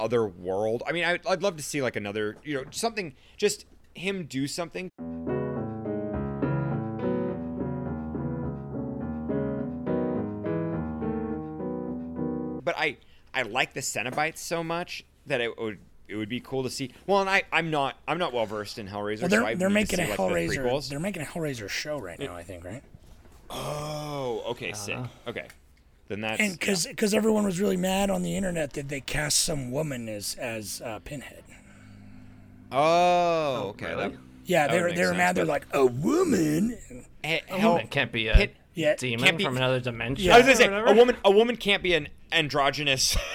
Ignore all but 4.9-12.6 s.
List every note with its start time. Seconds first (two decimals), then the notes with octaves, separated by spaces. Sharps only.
4.98 E2
5.27 C#3 G#3 B3 F#4
5.56 A2
5.85 G#3 D#4
6.13 C#2
6.42 C#3 E3
6.71 A2
6.99 F#3 B3
7.28 E2
7.57 C#3 F#3
7.85 D#2
8.14 C#3 E3 B3
8.43 C#2
8.71 B2 A3 C#4
9.01 D#2
9.29 C#3 G#3 C#4
9.58 E2
9.86 D#3 F#3 B3 D#4
10.15 G#2
10.44 E3 G#3
10.73 D#2
11.01 D#3 A3
11.30 D#3
11.59 F#3 B3
11.87 E2
12.16 D#3 F#3 B3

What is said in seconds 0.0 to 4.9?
other world. I mean, I I'd love to see like another, you know, something just him do something,